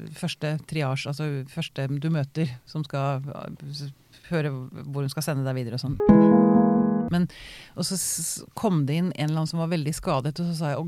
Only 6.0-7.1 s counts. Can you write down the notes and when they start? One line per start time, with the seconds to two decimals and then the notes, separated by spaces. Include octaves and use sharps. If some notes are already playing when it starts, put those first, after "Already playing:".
Already playing: G#4
6.09 E3 G#3
6.31 A#3
6.55 A#3
6.76 A#3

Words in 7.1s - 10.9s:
Men Og så kom det inn en eller annen som var veldig skadet, og så sa jeg å